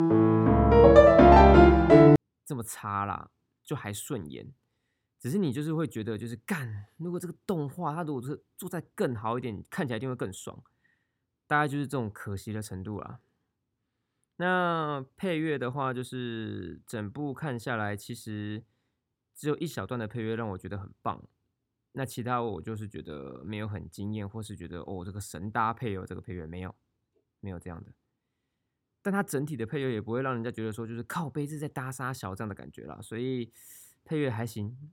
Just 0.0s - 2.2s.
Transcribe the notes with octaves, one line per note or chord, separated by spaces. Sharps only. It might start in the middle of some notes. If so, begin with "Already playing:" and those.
Already playing: E3
A2
C#2
A#4
E3 C#5
D5
E5
C#2 F4 F5
A5
G4 G5
E3 F4 F5
D3 E4 E5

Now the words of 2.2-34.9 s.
这么差啦，就还顺眼，只是你就是会觉得就是干，如果这个动画它如果是做在更好一点，看起来一定会更爽，大概就是这种可惜的程度啦。那配乐的话，就是整部看下来，其实只有一小段的配乐让我觉得很棒，那其他我就是觉得没有很惊艳，或是觉得哦这个神搭配哦这个配乐没有没有这样的。但它整体的配乐也不会让人家觉得说就是靠杯子在搭沙小这样的感觉啦，所以配乐还行，